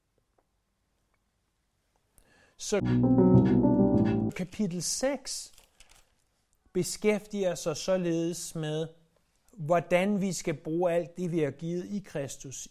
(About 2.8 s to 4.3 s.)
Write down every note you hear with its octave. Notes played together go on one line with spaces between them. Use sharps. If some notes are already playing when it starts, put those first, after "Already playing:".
Already playing: B1
B2
C4
F#3
C2
B2
D4
G3
A1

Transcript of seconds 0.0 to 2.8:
Så